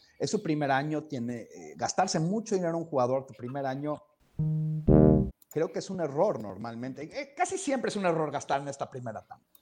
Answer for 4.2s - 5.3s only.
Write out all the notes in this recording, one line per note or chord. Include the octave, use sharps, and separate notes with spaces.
D#3
A#1 D#2 C3 G3